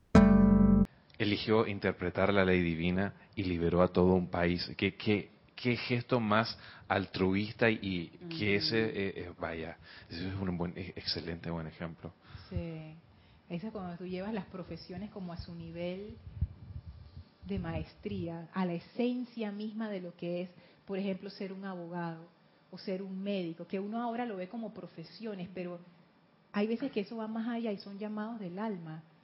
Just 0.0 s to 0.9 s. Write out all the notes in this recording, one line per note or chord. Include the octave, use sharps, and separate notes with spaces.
F#1 G2 G3 A3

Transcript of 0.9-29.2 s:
eligió interpretar la ley divina y liberó a todo un país. ¿Qué, qué, qué gesto más altruista y que ese, eh, eh, vaya, ese es un buen, excelente buen ejemplo. Sí, eso es cuando tú llevas las profesiones como a su nivel de maestría, a la esencia misma de lo que es, por ejemplo, ser un abogado o ser un médico, que uno ahora lo ve como profesiones, pero hay veces que eso va más allá y son llamados del alma.